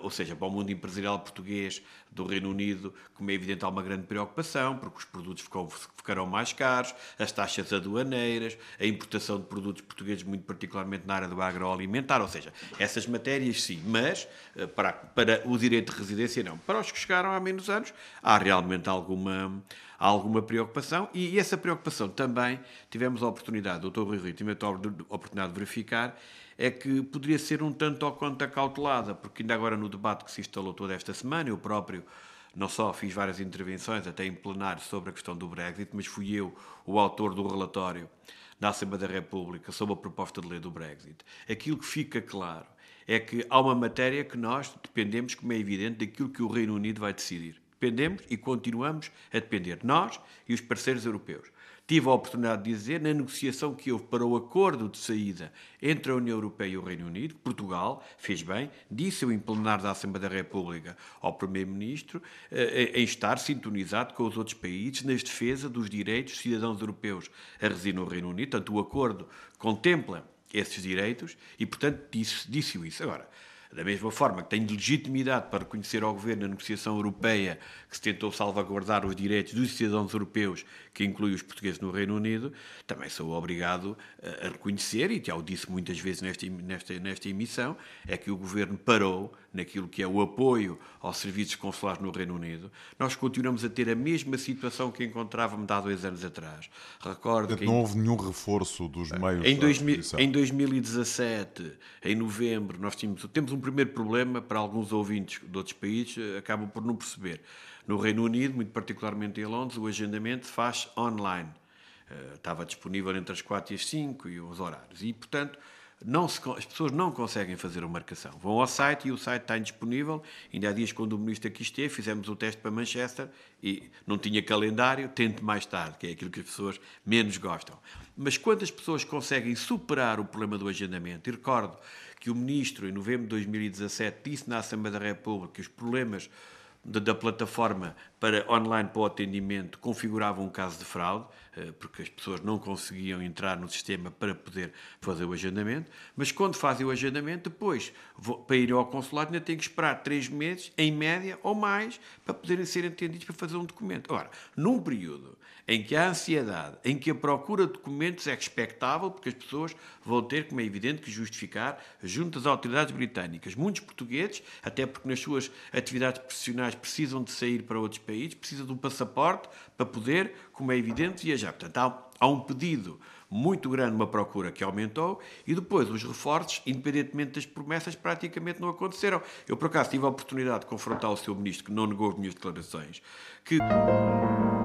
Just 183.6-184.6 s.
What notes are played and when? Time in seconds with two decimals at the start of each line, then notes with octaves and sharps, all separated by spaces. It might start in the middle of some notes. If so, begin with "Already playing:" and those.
Already playing: A2 F5
183.70 G3 A#3 D#5
183.88 A2 C5
184.05 G3 A#3
184.22 A2
184.40 G3 A#3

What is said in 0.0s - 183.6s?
ou seja, para o mundo empresarial português do Reino Unido, como é evidente, há uma grande preocupação, porque os produtos ficarão mais caros, as taxas aduaneiras, a importação de produtos portugueses, muito particularmente na área do agroalimentar, ou seja, essas matérias sim, mas eh, para, para o direito de residência não. Para os que chegaram há menos anos, há realmente alguma há alguma preocupação e essa preocupação também tivemos a oportunidade, o Dr. Rui Rui tive a oportunidade de verificar, é que poderia ser um tanto ou quanto acautelada, porque ainda agora no debate que se instalou toda esta semana, eu próprio não só fiz várias intervenções, até em plenário, sobre a questão do Brexit, mas fui eu o autor do relatório da Assembleia da República sobre a proposta de lei do Brexit. Aquilo que fica claro é que há uma matéria que nós dependemos, como é evidente, daquilo que o Reino Unido vai decidir. Dependemos e continuamos a depender, nós e os parceiros europeus. Tive a oportunidade de dizer, na negociação que houve para o acordo de saída entre a União Europeia e o Reino Unido, Portugal fez bem, disse eu em plenário da Assembleia da República ao Primeiro-Ministro, eh, em estar sintonizado com os outros países nas defesa dos direitos dos cidadãos europeus a residir no Reino Unido. Portanto, o acordo contempla esses direitos e, portanto, disse, disse isso. Agora, da mesma forma que tenho legitimidade para reconhecer ao Governo a negociação europeia que se tentou salvaguardar os direitos dos cidadãos europeus, que inclui os portugueses no Reino Unido, também sou obrigado a reconhecer, e já o disse muitas vezes nesta, nesta, nesta emissão, é que o Governo parou naquilo que é o apoio aos serviços consulares no Reino Unido. Nós continuamos a ter a mesma situação que encontrávamos há dois anos atrás. Recordo que... Não houve nenhum reforço dos meios em, 2000, em 2017, em novembro, nós tínhamos, temos um primeiro problema para alguns ouvintes de outros países, acabam por não perceber. No Reino Unido, muito particularmente em Londres, o agendamento faz online. Uh, estava disponível entre as 4 e as 5 e os horários. E, portanto, se, as pessoas não conseguem fazer a marcação. Vão ao site e o site está indisponível. Ainda há dias, quando o ministro aqui esteve, fizemos o teste para Manchester e não tinha calendário, tente mais tarde, que é aquilo que as pessoas menos gostam. Mas quando as pessoas conseguem superar o problema do agendamento, e recordo que o ministro, em novembro de 2017, disse na Assembleia da República que os problemas da plataforma para online para o atendimento configurava um caso de fraude, eh, porque as pessoas não conseguiam entrar no sistema para poder fazer o agendamento, mas quando fazem o agendamento, depois, para ir ao consulado, ainda têm que esperar três meses, em média, ou mais, para poderem ser atendidos para fazer um documento. Ora, num período em que a ansiedade, em que a procura de documentos é expectável, porque as pessoas vão ter, como é evidente, que justificar junto às autoridades britânicas. Muitos portugueses, até porque nas suas atividades profissionais precisam de sair para outros países, precisam de um passaporte para poder, como é evidente, viajar. Portanto, há, há um pedido muito grande, uma procura que aumentou, e depois os reforços, independentemente das promessas, praticamente não aconteceram. Eu, por acaso, tive a oportunidade de confrontar o seu ministro, que não negou as minhas declarações, que